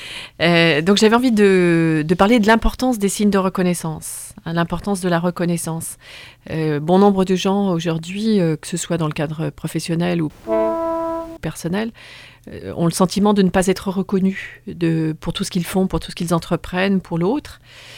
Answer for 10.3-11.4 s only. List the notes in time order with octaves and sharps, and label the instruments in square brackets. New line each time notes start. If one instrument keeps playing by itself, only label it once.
[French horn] A3 [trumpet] E4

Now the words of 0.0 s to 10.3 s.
Euh, donc j'avais envie de, parler de l'importance des signes de reconnaissance, hein, l'importance de la reconnaissance. Euh, bon nombre de gens aujourd'hui, euh, que ce soit dans le cadre professionnel ou